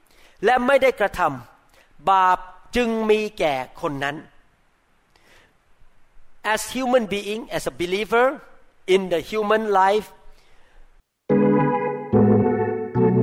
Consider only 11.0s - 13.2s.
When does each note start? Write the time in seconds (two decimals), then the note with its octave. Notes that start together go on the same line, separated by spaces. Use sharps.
11.29 D3 G#3 B3 G#4 B4
12.12 A2 G#3 B3 F#4 A4
12.95 B2 F#3 A3 F#4 A4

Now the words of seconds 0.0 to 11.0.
และไม่ได้กระทำบาปจึงมีแก่คนนั้น as human being as a believer in the human life